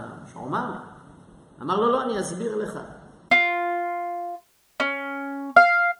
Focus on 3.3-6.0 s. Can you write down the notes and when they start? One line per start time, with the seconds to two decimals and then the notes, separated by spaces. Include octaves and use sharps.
3.31 F4
4.80 C#4
5.56 F5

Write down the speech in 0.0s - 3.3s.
שעומם? אמר לו, לא, אני אסביר לך.